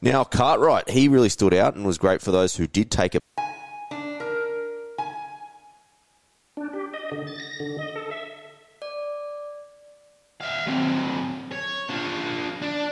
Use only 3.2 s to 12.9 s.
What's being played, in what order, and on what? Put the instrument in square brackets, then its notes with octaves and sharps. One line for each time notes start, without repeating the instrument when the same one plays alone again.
[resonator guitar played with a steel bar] G#5
D4
A#4
G#5
[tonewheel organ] D4
G4
D#5
D3
A6
A#6
D3
D#5
A4
E5
[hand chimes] D5
[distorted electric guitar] E5 F5
F#3 C4
C#5
D4 F4
D4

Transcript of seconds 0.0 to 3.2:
Now, Cartwright, he really stood out and was great for those who did take a